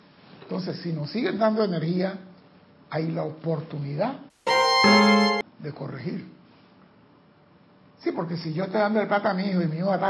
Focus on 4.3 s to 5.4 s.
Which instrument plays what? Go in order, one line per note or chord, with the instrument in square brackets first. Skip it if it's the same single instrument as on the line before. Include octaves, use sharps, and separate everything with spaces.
[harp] A#4 G5 [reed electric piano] C5 A#5 [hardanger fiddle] C6
[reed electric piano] G#3 [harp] G#4 C#5 [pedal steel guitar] A4 F5